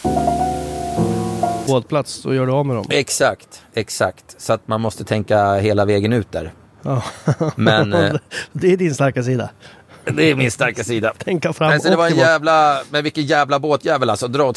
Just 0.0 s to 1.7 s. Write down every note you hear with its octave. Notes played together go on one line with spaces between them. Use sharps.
D2 C3 D#3 F#5
F5
F5
F#5
A2 F3 A#3
F5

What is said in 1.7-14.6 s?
din båtplats så gör du av med dem. Exakt, exakt. Så att man måste tänka hela vägen ut där. Ja. Men eh, det är din starka sida. det är min starka sida. Tänka fram Men så det var en jävla, men vilken jävla båtjävel alltså, dra åt